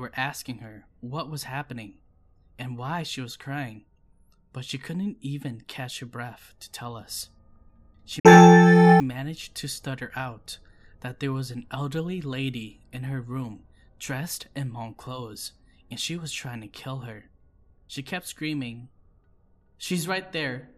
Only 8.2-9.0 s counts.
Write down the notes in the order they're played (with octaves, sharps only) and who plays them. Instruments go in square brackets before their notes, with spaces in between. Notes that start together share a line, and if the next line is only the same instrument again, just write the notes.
[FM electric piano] F3 A4 G5 G#5 A6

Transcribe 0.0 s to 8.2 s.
were asking her what was happening and why she was crying, but she couldn't even catch her breath to tell us. She